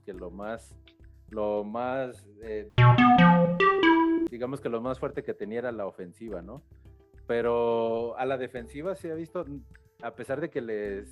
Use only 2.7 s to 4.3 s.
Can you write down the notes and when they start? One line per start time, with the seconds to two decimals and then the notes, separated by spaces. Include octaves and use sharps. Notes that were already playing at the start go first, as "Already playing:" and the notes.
2.78 B2
2.98 B3
3.18 F3
3.60 G4
3.83 E4